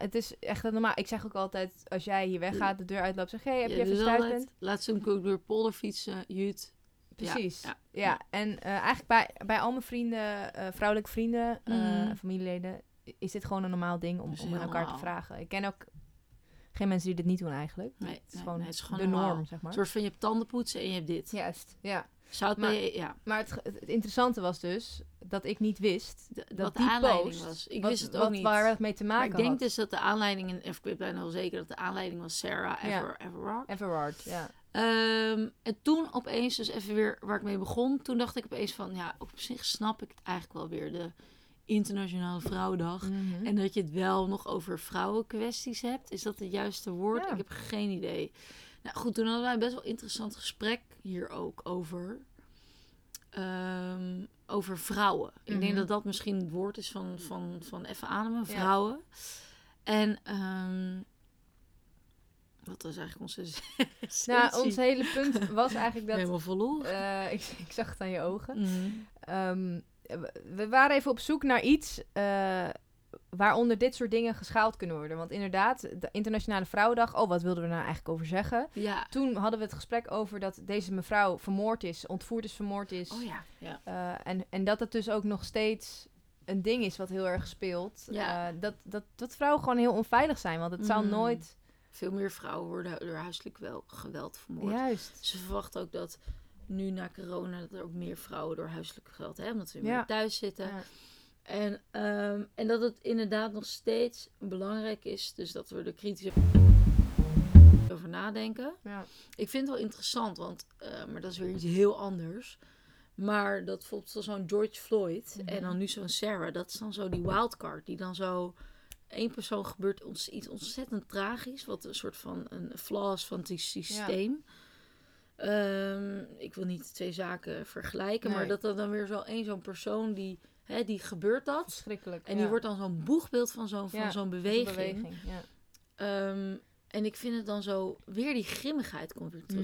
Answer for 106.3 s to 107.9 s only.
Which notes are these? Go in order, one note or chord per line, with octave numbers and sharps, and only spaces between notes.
F2
F#2
G1
A1
C4
D#3
F#3
E2
A2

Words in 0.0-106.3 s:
Het is echt normaal. Ik zeg ook altijd, als jij hier weggaat, de deur uitloopt, zeg hey, heb je Ja, even dus stuitpunt? Laat ze hem ook door polder fietsen, Jut. Precies. ja, Ja, ja. en eh, eigenlijk bij, bij al mijn vrienden, vrouwelijke vrienden, Mhm. familieleden, is dit gewoon een normaal ding om, om aan elkaar normaal. te vragen. Ik ken ook geen mensen die dit niet doen eigenlijk. Nee, het is nee, gewoon, nee, het is gewoon de normaal. norm, zeg maar. Een soort van, je hebt tanden poetsen en je hebt dit. Juist, ja. Zout Maar- ja. Maar het, het interessante was dus dat ik niet wist De- dat wat de die aanleiding post, was. Ik wat, wist het ook wat, niet. waar het mee te maar maken ik denk had. dus dat de aanleiding, en ik weet bijna wel zeker dat de aanleiding was Sarah Ja. Ever, Everard. Everard, ja. Ehm, en toen opeens, dus even weer waar ik mee begon, toen dacht ik opeens van, ja, op zich snap ik het eigenlijk wel weer, de Internationale Vrouwendag. Mhm. En dat je het wel nog over vrouwenkwesties hebt. Is dat het juiste woord? Ja. Ik heb geen idee. Nou goed, toen hadden wij best wel interessant gesprek hier ook over. Ehm, over vrouwen. Ik denk Mhm. dat dat misschien het woord is van, van, van even ademen, Ja. vrouwen. En ehm, wat was eigenlijk onze Nou, ons hele punt was eigenlijk dat... Helemaal verloren. eh, ik, ik zag het aan je ogen. Mhm. Ehm, we waren even op zoek naar iets eh, waaronder dit soort dingen geschaald kunnen worden. Want inderdaad, de Internationale Vrouwendag, oh, wat wilden we nou eigenlijk over zeggen? Ja. Toen hadden we het gesprek over dat deze mevrouw vermoord is, ontvoerd is, vermoord is. Oh ja. ja. Eh, en, en dat het dus ook nog steeds een ding is wat heel erg speelt. Ja. Eh, dat, dat, dat vrouwen gewoon heel onveilig zijn. Want het zou Mhm. nooit... Veel meer vrouwen worden door huiselijk wel geweld vermoord. Juist. Ze verwachten ook dat nu na corona dat er ook meer vrouwen door huiselijk geweld hebben, omdat ze Ja. meer thuis zitten. Ja. En, ehm, en dat het inderdaad nog steeds belangrijk is, dus dat we er kritisch